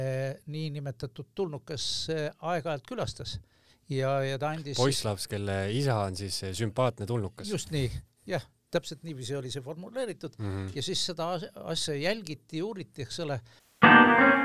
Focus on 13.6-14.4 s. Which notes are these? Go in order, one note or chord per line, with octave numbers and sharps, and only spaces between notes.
A#3 B3 D4 D#4 F4 G4
A#3
C4 C#4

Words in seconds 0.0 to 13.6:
niinimetatud tulnukas aeg-ajalt külastas ja, ja ta andis poisslaps, kelle isa on siis sümpaatne tulnukas. just nii, jah, täpselt niiviisi oli see formuleeritud mm -hmm. ja siis seda asja jälgiti, uuriti, eks ole,